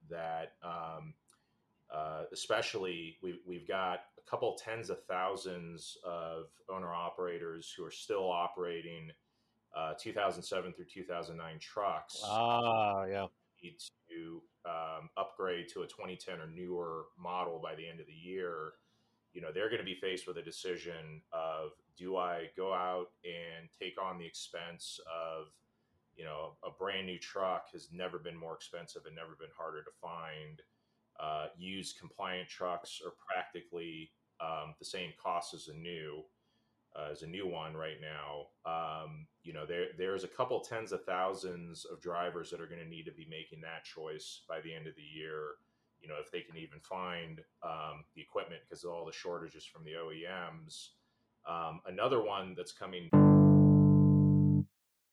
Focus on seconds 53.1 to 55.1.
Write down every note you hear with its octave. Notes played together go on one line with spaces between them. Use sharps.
G2 D3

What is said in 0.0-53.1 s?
that um, uh, especially we, we've got a couple tens of thousands of owner operators who are still operating uh, 2007 through 2009 trucks. Ah, yeah. Need to um, upgrade to a 2010 or newer model by the end of the year. You know, they're going to be faced with a decision of do I go out and take on the expense of you know, a brand new truck has never been more expensive and never been harder to find. Uh, used compliant trucks are practically um, the same cost as a new uh, as a new one right now. Um, you know, there there's a couple tens of thousands of drivers that are going to need to be making that choice by the end of the year. You know, if they can even find um, the equipment because of all the shortages from the OEMs. Um, another one that's coming